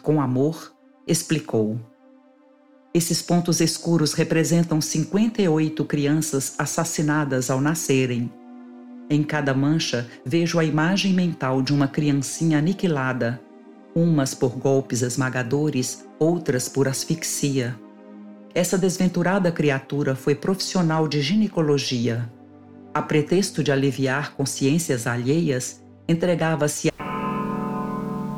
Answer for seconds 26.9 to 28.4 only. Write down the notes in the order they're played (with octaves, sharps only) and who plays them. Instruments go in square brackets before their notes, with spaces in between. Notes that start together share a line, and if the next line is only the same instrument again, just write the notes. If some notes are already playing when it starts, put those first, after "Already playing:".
[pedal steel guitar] D3 F#3 G#3 B3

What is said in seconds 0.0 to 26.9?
com amor, explicou. Esses pontos escuros representam 58 crianças assassinadas ao nascerem. Em cada mancha vejo a imagem mental de uma criancinha aniquilada, umas por golpes esmagadores, outras por asfixia. Essa desventurada criatura foi profissional de ginecologia. A pretexto de aliviar consciências alheias, entregava-se